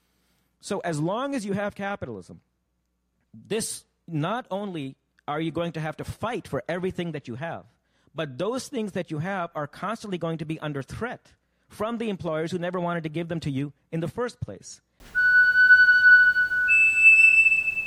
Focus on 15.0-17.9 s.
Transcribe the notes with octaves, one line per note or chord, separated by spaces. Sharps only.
F#6
E7